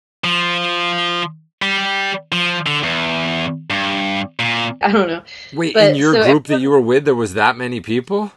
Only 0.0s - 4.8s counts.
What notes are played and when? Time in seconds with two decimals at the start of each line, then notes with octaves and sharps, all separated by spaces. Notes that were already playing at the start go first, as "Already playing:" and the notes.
0.24 F3
1.62 G3
2.32 F3
2.66 D3
2.83 E2
3.70 G2
4.39 A#2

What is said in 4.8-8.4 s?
I don't know. Wait, But, in your so group that you were with, there was that many people?